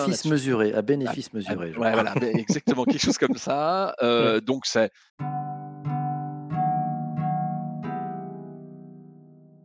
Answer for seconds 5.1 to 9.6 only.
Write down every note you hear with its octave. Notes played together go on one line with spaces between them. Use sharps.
D3 G3 B3
D3 G3 B3
D#3 F#3 A#3
D#3 F#3 A#3
G#3 B3 E4 G4